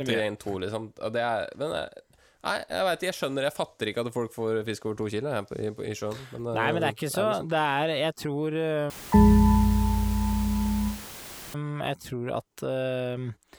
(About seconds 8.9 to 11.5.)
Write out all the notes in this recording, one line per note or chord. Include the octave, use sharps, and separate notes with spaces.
A1 F2 G#3 A5 B5